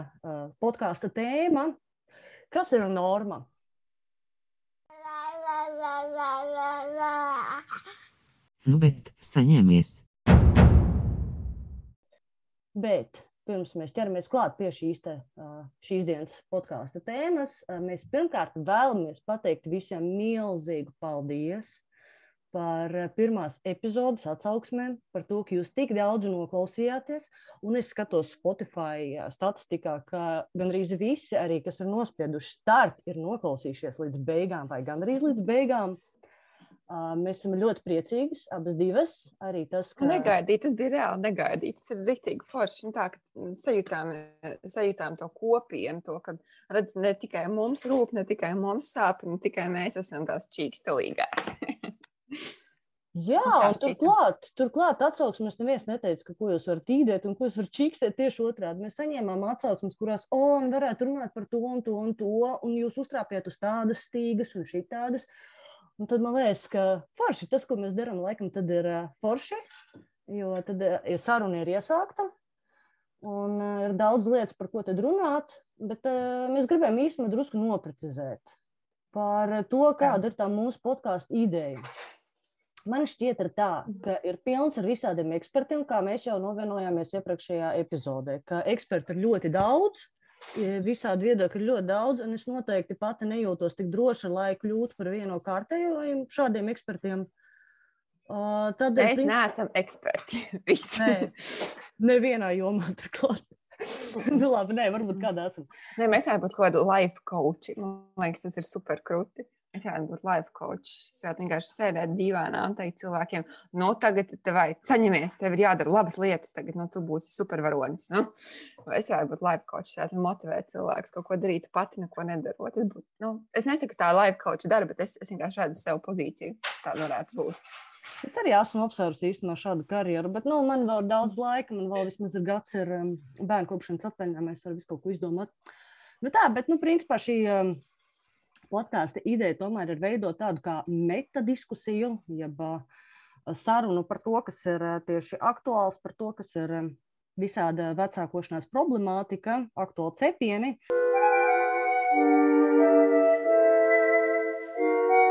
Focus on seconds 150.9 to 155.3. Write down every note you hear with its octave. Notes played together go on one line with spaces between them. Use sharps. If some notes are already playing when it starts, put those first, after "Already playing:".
Already playing: F4 G#4 B4
G5
G#5
G5
F#5
D4 G4 A#4
E5
E5
E4 A4 C5 E5
D#4 F#4 A#4 F5
F#5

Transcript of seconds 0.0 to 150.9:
uh, podkāstu tēma, kas ir norma. Nu, bet saņemies. Bet pirms mēs ķeramies klāt pie šīs, te, šīs dienas podkāstu tēmas, mēs pirmkārt vēlamies pateikt visiem milzīgu paldies par pirmās epizodes atsauksmēm, par to, ka jūs tik daudz noklausījāties. Un es skatos Spotify statistikā, ka gandrīz visi, arī, kas ir nospieduši startu, ir noklausījušies līdz beigām vai gandrīz līdz beigām. Mēs esam ļoti priecīgi, abas divas. Arī tas, ka Negaidīt, tas bija reāli negaidīt. Tas ir rīktīgi forši. un Tā, sajūtām, sajūtām to kopienu, to, ka redz, ne tikai mums rūp, ne tikai mums sāp, ne tikai mēs esam tās čīkstelīgās. Jā, turklāt, turklāt atsauksmes neviens neteica, ka ko jūs varat īdēt un ko jūs varat čīkstēt tieši otrādi. Mēs saņēmām atsauksmes, kurās, o, un varētu runāt par to un to un to, un jūs uztrāpjat uz tādas stīgas un šitādas. Un tad man liekas, ka forši tas, ko mēs darām, laikam, ir uh, forši, jo tad uh, ir saruna ir iesākta. Un uh, ir daudz lietas, par ko tad runāt, bet mēs gribējām īstenībā drusku noprecizēt par to, kāda ir tā mūsu podkāstu ideja. Man šķiet, tā, ka ir pilns ar visādiem ekspertiem, kā mēs jau novienojāmies iepriekšējā epizodē. Ka eksperti ir ļoti daudz, visādi viedokļi ir ļoti daudz, un es noteikti pati nejūtos tik droši, lai kļūtu par vienu no kārtējiem šādiem ekspertiem. Uh, tad Mēs neesam eksperti. Viss. Nē. nevienā jomā turklāt. nu, labi, nē, varbūt kādā esam. Nē, mēs varētu būt kaut kādi life coachi. Man liekas, tas ir super krūti. Es varētu būt life coach. Es varētu vienkārši sēdēt divānā un teikt cilvēkiem, no tagad tev saņemies, tev ir jādara labas lietas, tagad nu, tu būsi supervaronis. Nu? Es varētu būt life coach, es motivēt cilvēkus kaut ko darīt pati, neko nedarot. Es, būtu, nu, es nesaku, ka tā ir life coach darba, bet es, es vienkārši redzu sev pozīciju. Tā varētu būt. Es arī esmu apsvērusi īstenībā šādu karjeru, bet nu, man vēl ir daudz laika. Man vēl vismaz ir gads, ir um, bērnu kopšanas atvaļinājumā. Mēs varam visu kaut ko izdomāt. Nu, tā, bet, nu, principā šī um, podkāstu ideja tomēr ir veidot tādu kā metadiskusiju, jeb sarunu par to, kas ir tieši aktuāls, par to, kas ir visāda vecākošanās problemātika, aktuāli cepieni,